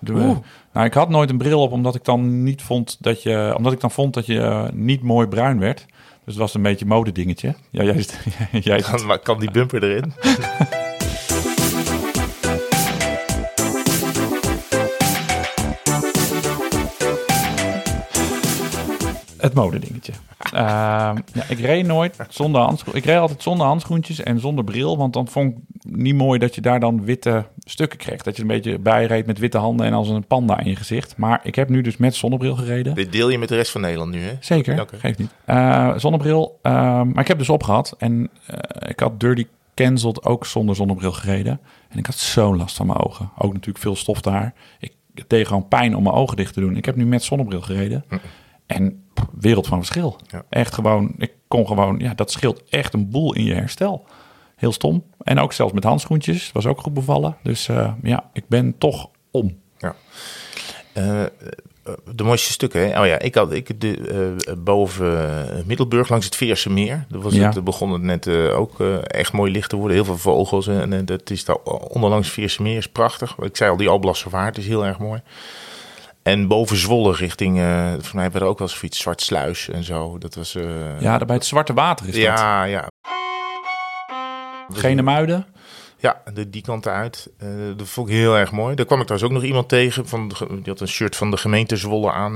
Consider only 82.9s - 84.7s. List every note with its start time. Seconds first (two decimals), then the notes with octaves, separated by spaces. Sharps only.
83.04 F#4 C6
83.63 F#5 C#6
84.08 C4